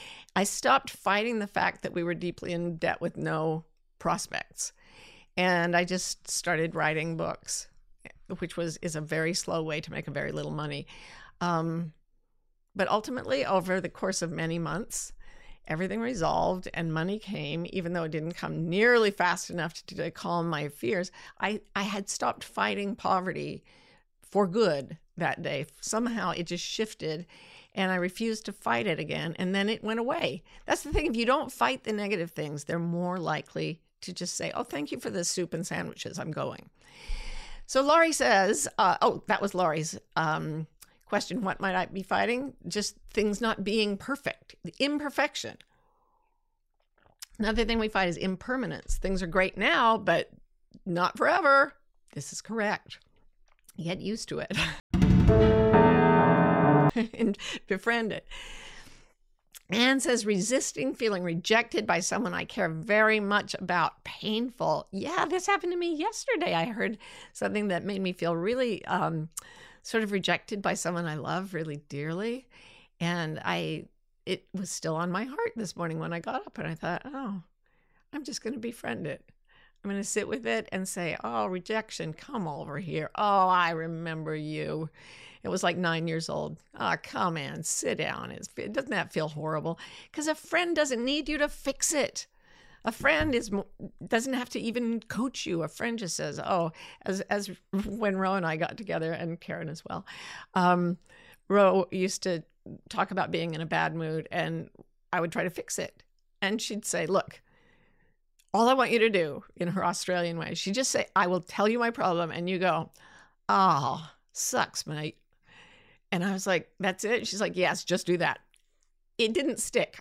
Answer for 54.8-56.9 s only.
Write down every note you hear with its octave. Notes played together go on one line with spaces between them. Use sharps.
E3
D3
C3
B2
A2 A3
E2
F1
D3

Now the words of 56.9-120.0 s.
and befriend it. Anne says, resisting feeling rejected by someone I care very much about, painful. Yeah, this happened to me yesterday. I heard something that made me feel really um, sort of rejected by someone I love really dearly. And I, it was still on my heart this morning when I got up and I thought, oh, I'm just going to befriend it. I'm going to sit with it and say, oh, rejection, come over here. Oh, I remember you. It was like nine years old. Oh, come on, sit down. It's, doesn't that feel horrible? Because a friend doesn't need you to fix it. A friend is doesn't have to even coach you. A friend just says, "Oh," as as when Ro and I got together, and Karen as well. Um, Ro used to talk about being in a bad mood, and I would try to fix it, and she'd say, "Look." All I want you to do in her Australian way, she just say, I will tell you my problem. And you go, Oh, sucks, mate. And I was like, that's it? She's like, yes, just do that. It didn't stick.